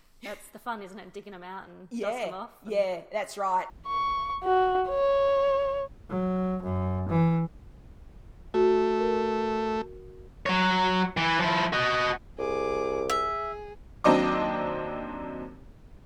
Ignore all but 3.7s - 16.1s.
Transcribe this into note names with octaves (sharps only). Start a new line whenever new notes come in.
C#6
F#4
C#5
F#3
F#2
E3
A3 F#4
A#4
F#3 C#5
E3
F3 E4
F#4 D#5
C2 G#4 D6
G#4 E5
D#2 F#3 C4 D4 D#5 D6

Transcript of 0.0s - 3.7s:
that's the fun, isn't it? Digging them out and dust them off. and- yeah, that's right.